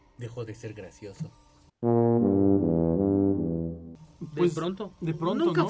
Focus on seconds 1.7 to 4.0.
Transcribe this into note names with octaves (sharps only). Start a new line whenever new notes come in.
A#2
G2
E2
G2
E2